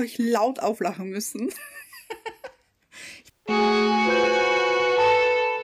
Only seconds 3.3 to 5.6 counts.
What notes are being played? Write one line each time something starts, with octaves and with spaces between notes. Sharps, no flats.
A3 F#4 G#4 G#5
F4 B4 C5 G6
A4 A5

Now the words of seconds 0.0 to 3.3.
habe ich laut auflachen müssen. ich